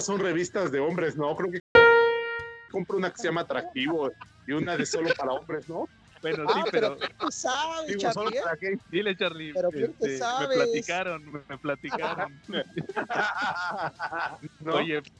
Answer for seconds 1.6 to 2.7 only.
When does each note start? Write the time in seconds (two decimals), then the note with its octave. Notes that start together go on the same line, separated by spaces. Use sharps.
1.75 A#4